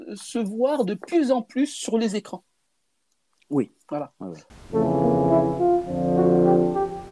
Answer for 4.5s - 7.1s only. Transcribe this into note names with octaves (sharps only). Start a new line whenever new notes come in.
F2 C#3 E3 A3
A#3
E4
F4
F2 D3 F3
F#4
G4
G4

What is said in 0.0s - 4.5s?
se voir de plus en plus sur les écrans. Oui. Voilà.